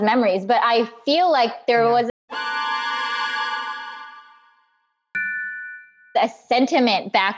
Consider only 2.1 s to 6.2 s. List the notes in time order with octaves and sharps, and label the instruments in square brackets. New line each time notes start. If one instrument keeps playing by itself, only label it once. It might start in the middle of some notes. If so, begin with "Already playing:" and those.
[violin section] A5 A#5 C6 D6 F#6 G#6
[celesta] F#6 A6 D7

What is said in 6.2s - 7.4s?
a sentiment back